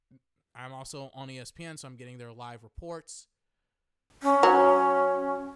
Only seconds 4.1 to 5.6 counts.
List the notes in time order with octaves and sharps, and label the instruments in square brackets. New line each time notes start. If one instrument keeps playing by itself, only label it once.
[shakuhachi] C#4
[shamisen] F#3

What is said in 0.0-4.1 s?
I'm also on ESPN, so I'm getting their live reports.